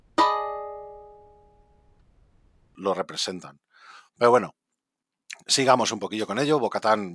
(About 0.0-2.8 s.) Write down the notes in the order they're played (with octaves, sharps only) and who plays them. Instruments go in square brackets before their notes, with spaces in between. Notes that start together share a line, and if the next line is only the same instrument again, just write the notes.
[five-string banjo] G#4 D5 D#5 A5 B5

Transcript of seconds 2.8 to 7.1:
lo representan. Pero bueno, sigamos un poquillo con ello. Bocatán,